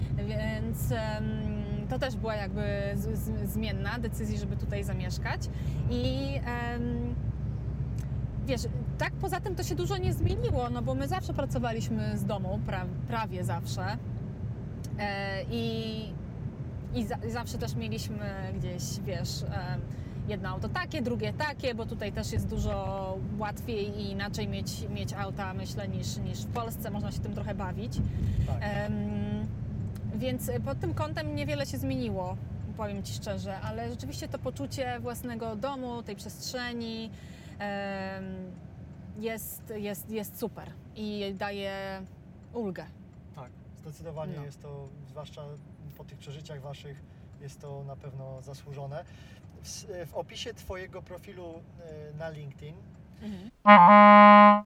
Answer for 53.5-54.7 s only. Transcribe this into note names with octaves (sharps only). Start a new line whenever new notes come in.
G#3
F3
G#3